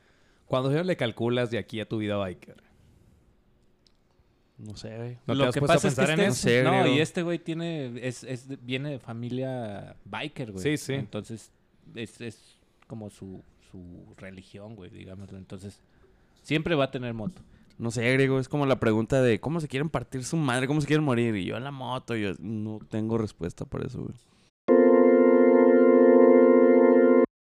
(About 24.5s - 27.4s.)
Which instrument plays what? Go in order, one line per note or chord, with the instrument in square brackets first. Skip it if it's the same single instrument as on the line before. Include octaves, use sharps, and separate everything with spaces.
[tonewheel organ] B3 C4 F4 A4 A#4 C5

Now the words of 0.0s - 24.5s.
¿Cuántos años le calculas de aquí a tu vida biker? No sé, güey. ¿No te lo has que pasa es que pensar en este- eso? no, y este güey tiene es, es viene de familia biker, güey. Sí, sí. Entonces es, es como su, su religión, güey, digámoslo. Entonces siempre va a tener moto. No sé, griego. Es como la pregunta de cómo se quieren partir su madre, cómo se quieren morir. Y yo en la moto, yo no tengo respuesta para eso, güey.